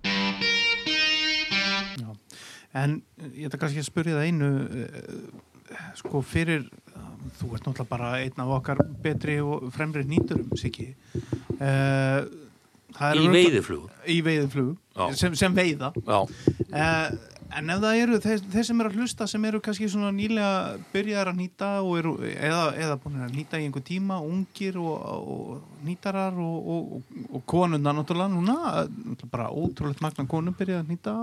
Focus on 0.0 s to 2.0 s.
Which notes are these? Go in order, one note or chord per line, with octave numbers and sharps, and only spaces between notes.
G2
A#4
D#4
G3